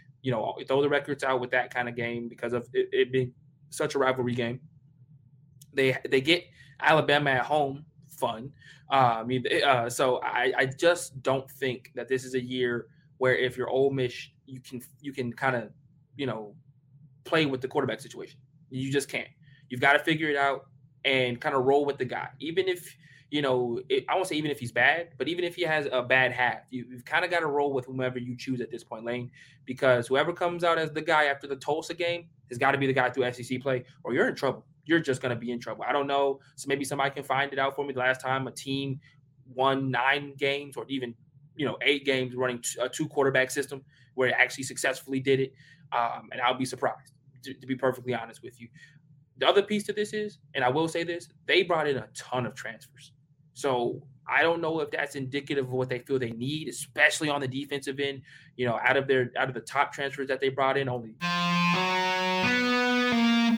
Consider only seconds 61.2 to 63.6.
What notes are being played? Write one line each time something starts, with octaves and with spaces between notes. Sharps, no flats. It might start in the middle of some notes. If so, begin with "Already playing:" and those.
Already playing: F3
F#3
B3
A#3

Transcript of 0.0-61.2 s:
You know, throw the records out with that kind of game because of it, it being such a rivalry game. They they get Alabama at home, fun. I mean, uh, so I, I just don't think that this is a year where if you're Ole Miss, you can you can kind of you know play with the quarterback situation. You just can't. You've got to figure it out and kind of roll with the guy, even if you know, it, I won't say even if he's bad, but even if he has a bad half, you, have kind of got to roll with whomever you choose at this point, Lane, because whoever comes out as the guy after the Tulsa game has got to be the guy through SEC play, or you're in trouble. You're just going to be in trouble. I don't know. So maybe somebody can find it out for me. The last time a team won nine games or even you know eight games running a two quarterback system where it actually successfully did it, um, and I'll be surprised to, to be perfectly honest with you. The other piece to this is, and I will say this, they brought in a ton of transfers. So I don't know if that's indicative of what they feel they need, especially on the defensive end. You know, out of their out of the top transfers that they brought in, only